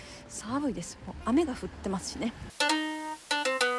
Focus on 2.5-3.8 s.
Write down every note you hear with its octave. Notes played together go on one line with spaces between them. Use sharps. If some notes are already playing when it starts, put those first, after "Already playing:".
D4
D#4
D4
C4
B3